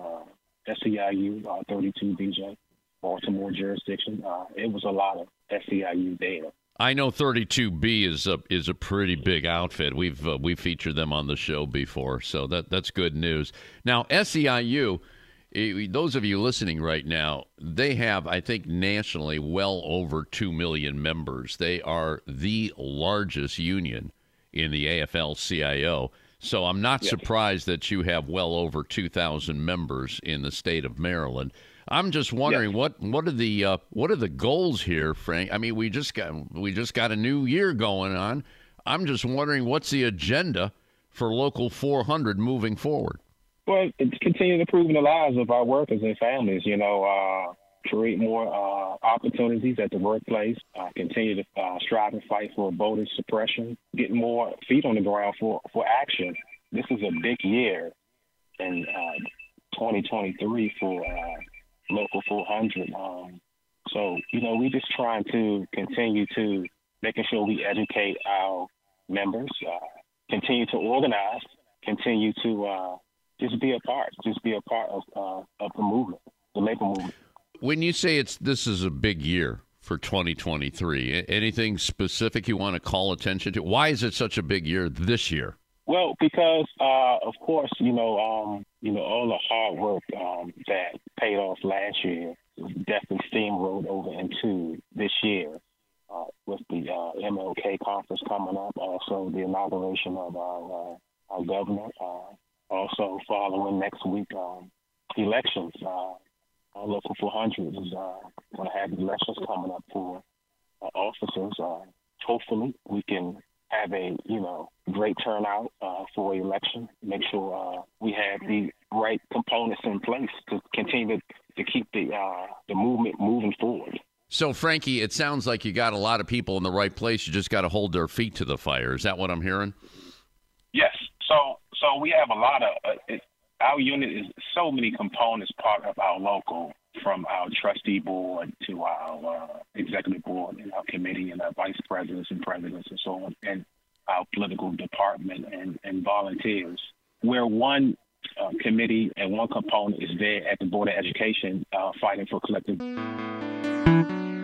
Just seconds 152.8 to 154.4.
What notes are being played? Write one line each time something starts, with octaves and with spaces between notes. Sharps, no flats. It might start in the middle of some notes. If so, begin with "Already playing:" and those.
Already playing: B3
A2
A2
D4
D4
E3 D4
F#3